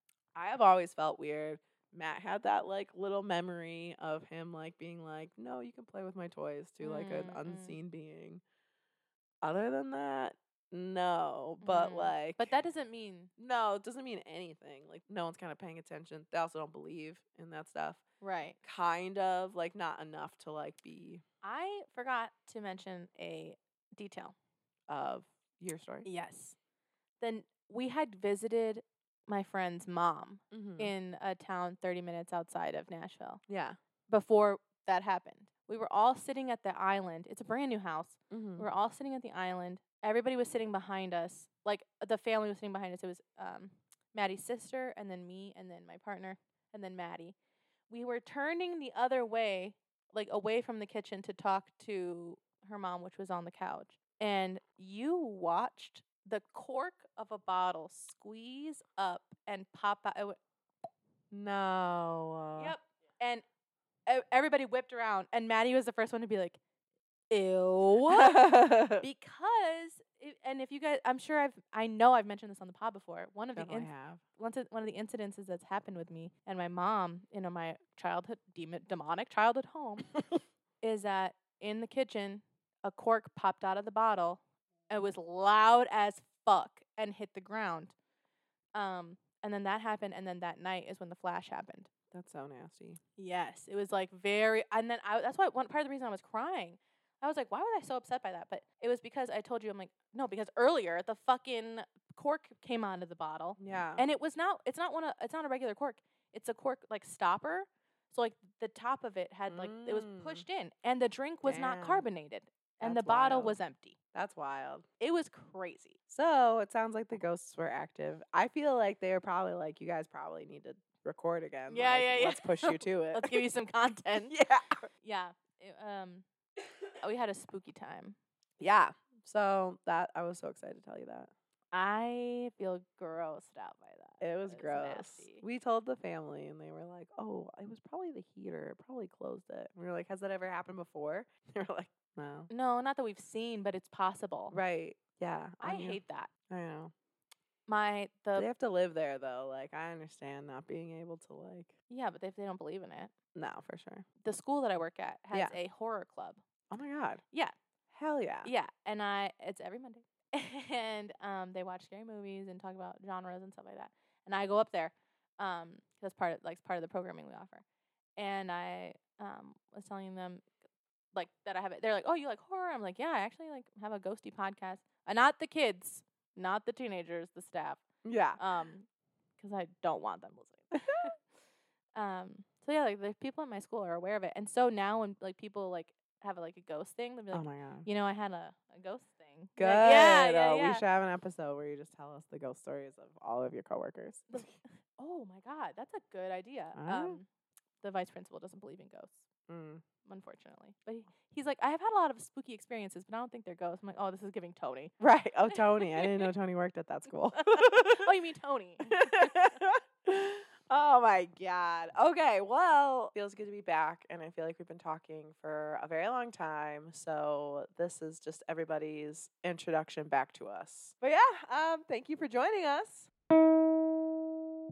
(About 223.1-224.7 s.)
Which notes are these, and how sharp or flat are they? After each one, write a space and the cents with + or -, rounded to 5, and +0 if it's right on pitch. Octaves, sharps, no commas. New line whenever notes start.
D#4 +45